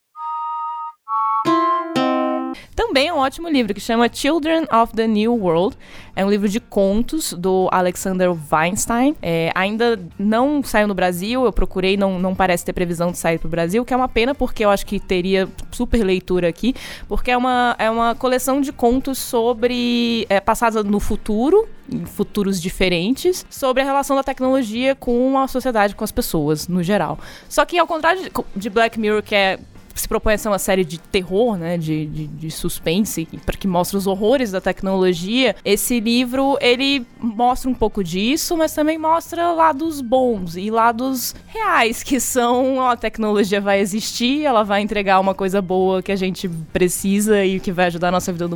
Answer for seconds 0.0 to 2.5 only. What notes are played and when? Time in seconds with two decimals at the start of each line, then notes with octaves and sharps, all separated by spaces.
0.16 A#5 D#6
1.08 A5 C#6 E6
1.45 E4 F4 G5 C6
1.96 C4 D#5 F#5 G5